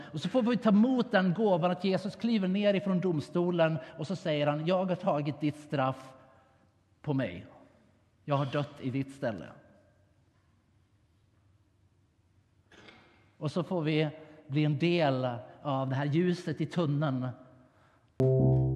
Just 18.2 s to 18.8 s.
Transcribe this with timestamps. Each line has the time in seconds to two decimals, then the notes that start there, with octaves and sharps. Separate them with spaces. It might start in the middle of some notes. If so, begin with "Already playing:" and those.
Already playing: C3
18.39 C2